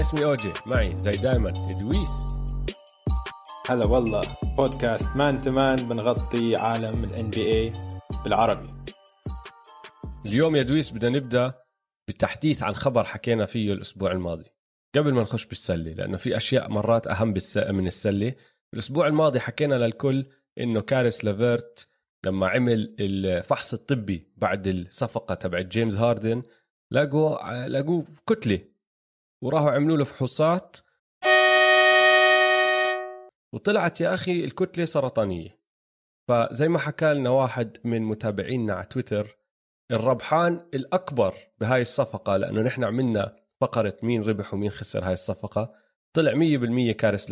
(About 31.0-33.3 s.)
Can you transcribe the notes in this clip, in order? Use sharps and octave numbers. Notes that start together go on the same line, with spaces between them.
F#4 D#5